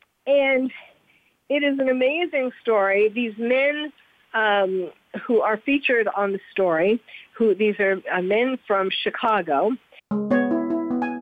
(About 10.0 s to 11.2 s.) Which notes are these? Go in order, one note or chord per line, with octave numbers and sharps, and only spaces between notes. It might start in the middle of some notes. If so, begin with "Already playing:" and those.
G#3
B3 C#5
E4
E4
B3
G#5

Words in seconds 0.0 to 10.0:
and it is an amazing story. These men um, who are featured on the story, who these are uh, men from Chicago,